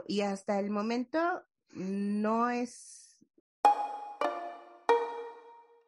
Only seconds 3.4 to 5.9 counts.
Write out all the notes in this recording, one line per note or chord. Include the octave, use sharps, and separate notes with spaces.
G#5
F4 D5
A#4